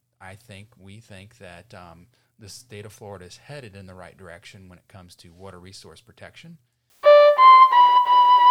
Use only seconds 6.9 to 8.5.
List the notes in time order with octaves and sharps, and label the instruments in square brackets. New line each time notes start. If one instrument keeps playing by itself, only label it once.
[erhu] D5
C6
B5
B5